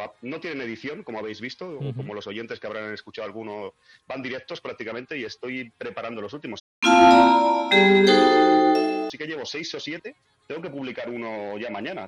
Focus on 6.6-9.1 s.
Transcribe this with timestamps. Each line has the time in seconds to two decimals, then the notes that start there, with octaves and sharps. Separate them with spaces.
6.83 A#3 C4 E4 F4 F5 A5
7.11 D5 A#5 B5
7.71 G3 B3 G4 G#4
8.07 D#4 F#4 A4 C5 G5
8.75 E5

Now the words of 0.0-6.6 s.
No tienen edición, como habéis visto, o como los oyentes que habrán escuchado alguno. Van directos prácticamente y estoy preparando los últimos.